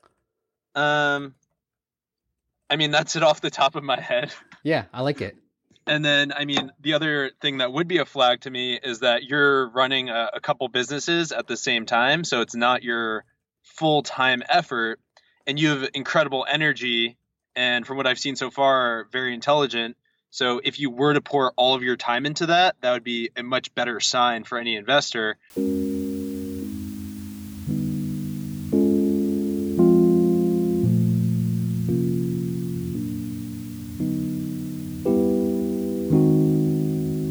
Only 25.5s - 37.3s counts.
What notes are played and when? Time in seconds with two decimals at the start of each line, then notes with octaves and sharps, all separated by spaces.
25.56 G#3 C#4 F#4 A#4
26.62 G#3 C4 D#4
27.67 D3 G3 B3 D#4
28.73 G#3 C#4 F4 A4
29.78 F3 G#3 C4 F4
30.83 A#2 F3 A3
31.89 C3 F3 A#3 C#4 F4
32.94 A#2 F#3 A#3 D4
34.00 D3 F#3 B3 D#4
35.05 G3 B3 E4 G4 B4
36.10 D#3 G#3 C4 D#4 F#4